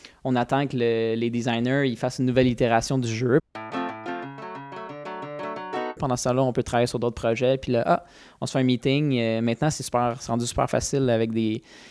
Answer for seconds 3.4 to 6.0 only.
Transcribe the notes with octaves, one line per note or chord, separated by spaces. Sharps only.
A2
F3 A3 C4 F4
A2
F3 A3 C4 F4
C#3
F#3 A3
C#3
F#3 A3
D3
F#3 A3
D3
F#3 A3
F#3
B3 D#4 F#4 A4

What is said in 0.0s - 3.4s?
on attend que les designers ils fassent une nouvelle itération du jeu.